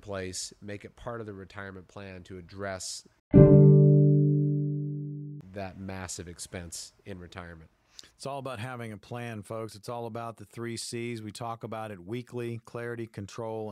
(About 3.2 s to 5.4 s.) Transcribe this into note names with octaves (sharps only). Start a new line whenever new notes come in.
D3 G3 D4